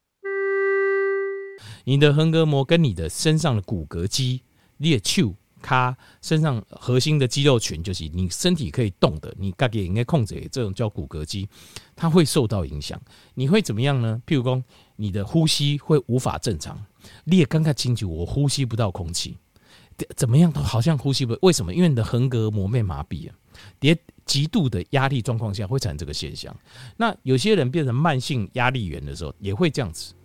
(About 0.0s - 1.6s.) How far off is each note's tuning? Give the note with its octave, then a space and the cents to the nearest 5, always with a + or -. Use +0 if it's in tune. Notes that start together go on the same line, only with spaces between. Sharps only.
G4 +0